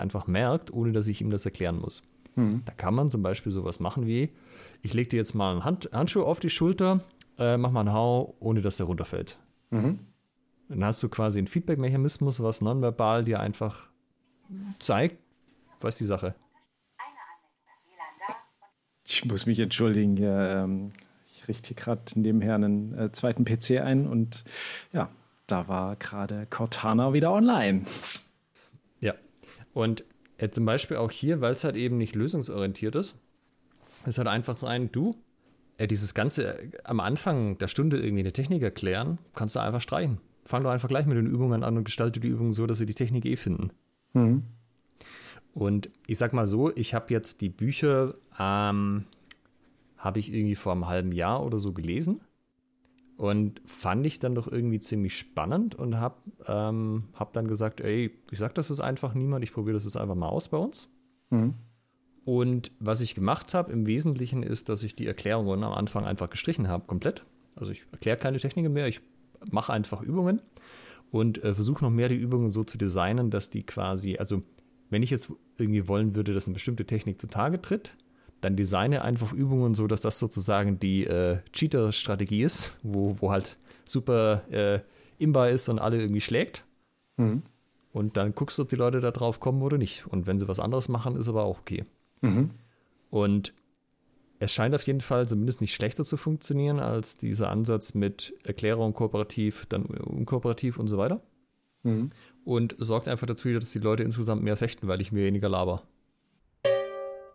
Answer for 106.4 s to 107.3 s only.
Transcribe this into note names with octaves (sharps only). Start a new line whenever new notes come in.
G4 C#5 D#5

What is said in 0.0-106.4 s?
einfach merkt, ohne dass ich ihm das erklären muss. Da kann man zum Beispiel sowas machen wie, ich lege dir jetzt mal einen Hand, Handschuh auf die Schulter äh, mach mal einen Hau, ohne dass der runterfällt. Mhm. Dann hast du quasi einen Feedback-Mechanismus, was nonverbal dir einfach zeigt, was die Sache. Ich muss mich entschuldigen, ja, ähm, ich richte gerade nebenher einen äh, zweiten PC ein und ja, da war gerade Cortana wieder online. Ja, und äh, zum Beispiel auch hier, weil es halt eben nicht lösungsorientiert ist, ist halt einfach sein, du, äh, dieses Ganze äh, am Anfang der Stunde irgendwie eine Technik erklären, kannst du einfach streichen. Fang doch einfach gleich mit den Übungen an und gestalte die Übungen so, dass sie die Technik eh finden. Mhm. Und ich sag mal so, ich habe jetzt die Bücher, ähm, habe ich irgendwie vor einem halben Jahr oder so gelesen und fand ich dann doch irgendwie ziemlich spannend und habe ähm, hab dann gesagt, ey, ich sag das ist einfach niemand, ich probiere das jetzt einfach mal aus bei uns. Mhm. Und was ich gemacht habe im Wesentlichen ist, dass ich die Erklärungen am Anfang einfach gestrichen habe, komplett. Also ich erkläre keine Techniken mehr, ich mache einfach Übungen und äh, versuche noch mehr die Übungen so zu designen, dass die quasi, also wenn ich jetzt irgendwie wollen würde, dass eine bestimmte Technik zutage tritt, dann designe einfach Übungen so, dass das sozusagen die äh, Cheater-Strategie ist, wo, wo halt super äh, imbar ist und alle irgendwie schlägt. Mhm. Und dann guckst du, ob die Leute da drauf kommen oder nicht. Und wenn sie was anderes machen, ist aber auch okay. Mhm. Und es scheint auf jeden Fall zumindest nicht schlechter zu funktionieren als dieser Ansatz mit Erklärung kooperativ, dann unkooperativ und so weiter. Mhm. Und sorgt einfach dazu, dass die Leute insgesamt mehr fechten, weil ich mir weniger laber.